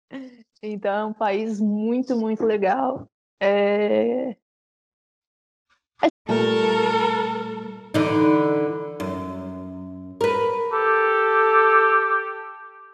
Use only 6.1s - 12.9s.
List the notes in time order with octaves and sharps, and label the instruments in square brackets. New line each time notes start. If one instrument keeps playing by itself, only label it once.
[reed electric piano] A#2 G3 A3 [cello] A4 [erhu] A#4
[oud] D3 E3 D#4
F#2
A#4 B4
[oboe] G4 [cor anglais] A4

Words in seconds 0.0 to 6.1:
Então, é um país muito, muito legal. É... é